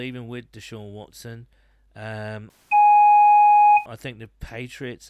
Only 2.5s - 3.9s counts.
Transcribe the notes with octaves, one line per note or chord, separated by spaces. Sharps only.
G#5